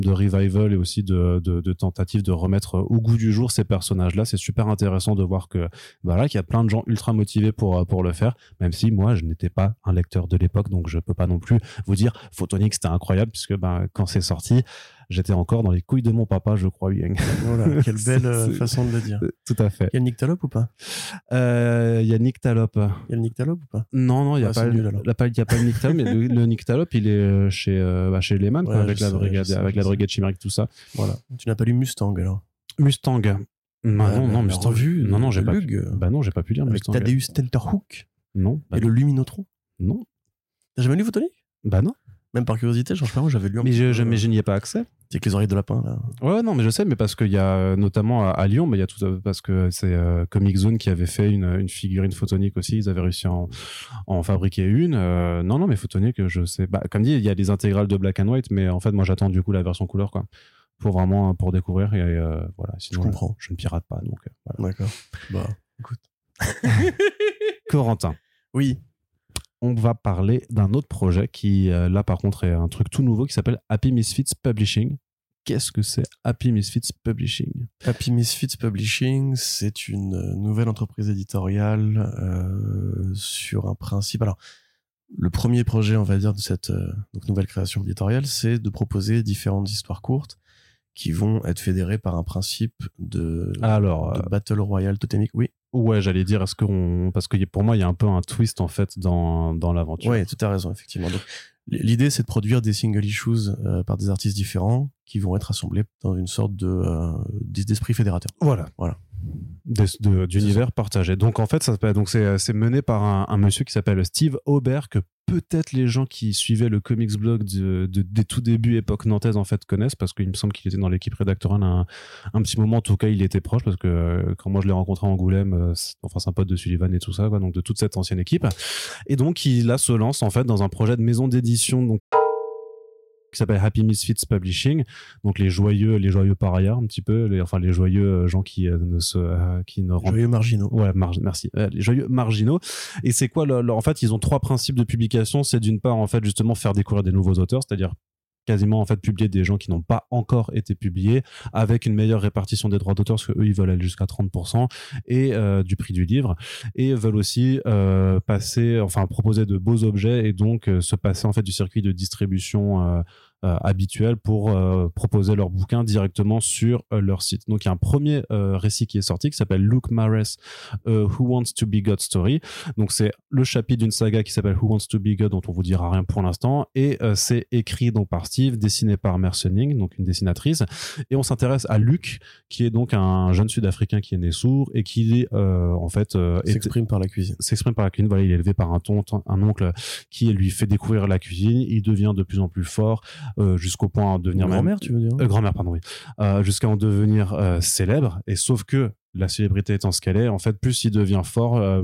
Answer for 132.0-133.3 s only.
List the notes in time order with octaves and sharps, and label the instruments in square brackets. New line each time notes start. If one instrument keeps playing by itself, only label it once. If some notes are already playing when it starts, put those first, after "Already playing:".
[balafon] A4 A#4 D#5 G5 A#5 B5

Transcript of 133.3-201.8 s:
qui s'appelle Happy Misfits Publishing donc les joyeux les joyeux parias un petit peu les enfin les joyeux euh, gens qui euh, ne se qui ne Joyeux marginaux. Ouais, mar- merci. Les joyeux marginaux. Et c'est quoi leur, leur- En fait, ils ont trois principes de publication. C'est d'une part, en fait, justement, faire découvrir des nouveaux auteurs, c'est-à-dire quasiment en fait publier des gens qui n'ont pas encore été publiés avec une meilleure répartition des droits d'auteur parce que eux ils veulent aller jusqu'à 30% et euh, du prix du livre et veulent aussi euh, passer enfin proposer de beaux objets et donc euh, se passer en fait du circuit de distribution habituel pour euh, proposer leurs bouquins directement sur euh, leur site. Donc il y a un premier euh, récit qui est sorti qui s'appelle Luke Mares euh, Who Wants to Be God Story. Donc c'est le chapitre d'une saga qui s'appelle Who Wants to Be God dont on vous dira rien pour l'instant et euh, c'est écrit donc par Steve, dessiné par Mercening, donc une dessinatrice et on s'intéresse à Luke qui est donc un jeune sud-africain qui est né sourd et qui euh, en fait euh, S'exprime par la cuisine. s'exprime par la cuisine. Voilà, il est élevé par un tonton, un oncle qui lui fait découvrir la cuisine. Il devient de plus en plus fort euh, jusqu'au point de devenir Grand-mère, tu veux dire euh, grand-mère, pardon, oui. Euh, jusqu'à en devenir célèbre. Et sauf que la célébrité étant ce qu'elle est, en fait, plus il devient fort,